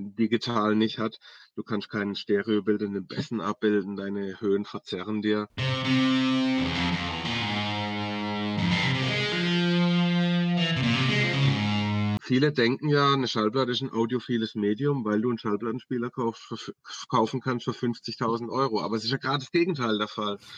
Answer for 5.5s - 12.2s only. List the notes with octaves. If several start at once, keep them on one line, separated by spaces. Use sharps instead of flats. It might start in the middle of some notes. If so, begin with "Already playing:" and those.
C3
C3
E2
F2
F2
E2
A#2
G#2
F2
G2
C3
C3
A#3
G#3
F3
E3
C3
A#2
C3
G#3
F3
C#3
G#2